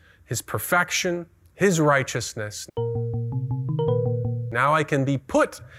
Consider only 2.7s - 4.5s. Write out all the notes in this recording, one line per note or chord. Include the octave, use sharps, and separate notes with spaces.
A#2 A#4
A#2
A#2
C3
C3
D#3
A#4
A#2 B4
A#2
A#2